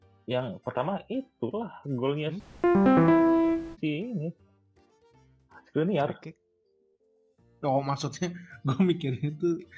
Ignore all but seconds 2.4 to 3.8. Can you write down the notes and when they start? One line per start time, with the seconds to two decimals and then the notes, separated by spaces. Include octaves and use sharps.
2.64 F4
2.75 G3
2.86 C4
2.97 E3
3.08 E4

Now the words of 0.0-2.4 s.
Yang pertama itulah golnya Hmm?